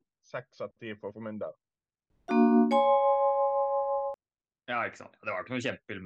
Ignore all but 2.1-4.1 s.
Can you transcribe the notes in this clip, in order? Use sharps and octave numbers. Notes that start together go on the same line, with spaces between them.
A#3 D4 F#4 F5
C#5 G#5 C6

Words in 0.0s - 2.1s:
seks av ti for, for min del.